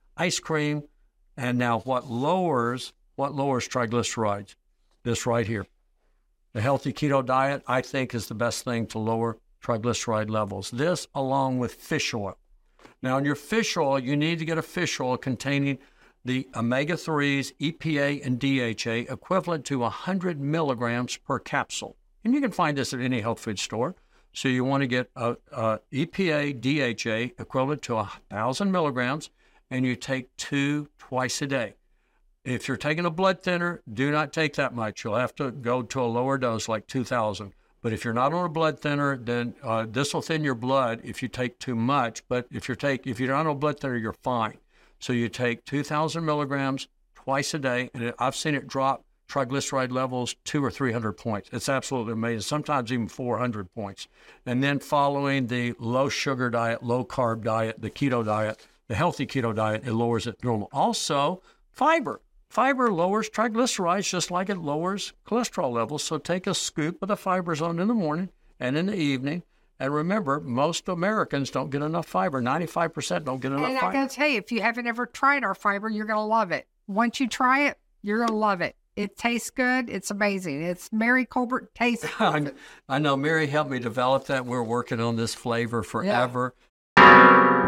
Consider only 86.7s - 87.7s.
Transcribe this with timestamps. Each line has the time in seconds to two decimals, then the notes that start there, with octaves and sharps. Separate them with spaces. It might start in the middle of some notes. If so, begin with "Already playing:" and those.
86.97 C#3 F#3 G3 B3 C4 A#4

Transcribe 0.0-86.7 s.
ice cream, and now what lowers what lowers triglycerides? This right here. The healthy keto diet, I think, is the best thing to lower triglyceride levels. This, along with fish oil. Now, in your fish oil, you need to get a fish oil containing the omega 3s, EPA, and DHA, equivalent to 100 milligrams per capsule. And you can find this at any health food store. So you want to get a, a EPA, DHA, equivalent to 1,000 milligrams, and you take two twice a day. If you're taking a blood thinner, do not take that much. You'll have to go to a lower dose, like 2,000. But if you're not on a blood thinner, then uh, this will thin your blood if you take too much. But if you're take if you're not on a blood thinner, you're fine. So you take 2,000 milligrams twice a day, and I've seen it drop triglyceride levels two or 300 points. It's absolutely amazing. Sometimes even 400 points. And then following the low sugar diet, low carb diet, the keto diet, the healthy keto diet, it lowers it normal. Also, fiber. Fiber lowers triglycerides just like it lowers cholesterol levels. So take a scoop of the Fiberzone in the morning and in the evening. And remember, most Americans don't get enough fiber. 95% don't get enough And I fiber. gotta tell you, if you haven't ever tried our fiber, you're gonna love it. Once you try it, you're gonna love it. It tastes good. It's amazing. It's Mary Colbert taste. I, I know Mary helped me develop that. We're working on this flavor forever.